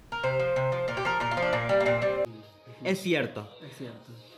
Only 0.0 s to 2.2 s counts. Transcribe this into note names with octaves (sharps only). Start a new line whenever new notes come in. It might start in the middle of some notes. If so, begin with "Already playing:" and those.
A#4
C3 C5
F3
C3
F3
A#2 A#4
G4
F3 A#4
A#2 A#4
F4
F3
D4
A#2 A#3
G3
A#3
A#2 C4
G3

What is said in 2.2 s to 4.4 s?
Es cierto, es cierto.